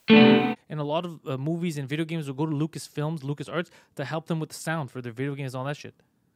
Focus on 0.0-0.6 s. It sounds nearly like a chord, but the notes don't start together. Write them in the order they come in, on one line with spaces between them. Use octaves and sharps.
A3 D4 B3 C3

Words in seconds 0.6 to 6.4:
And a lot of uh, movies and video games will go to Lucas Films, Lucas Arts to help them with the sound for their video games and all that shit